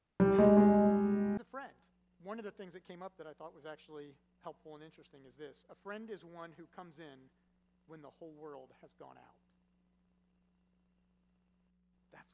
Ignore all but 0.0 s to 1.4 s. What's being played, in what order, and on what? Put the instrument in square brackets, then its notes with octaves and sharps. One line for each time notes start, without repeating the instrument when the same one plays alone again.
[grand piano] G3
G#3
G#3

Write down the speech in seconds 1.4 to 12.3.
a friend? one of the things that came up that I thought was actually helpful and interesting is this a friend is one who comes in when the whole world has gone out. That's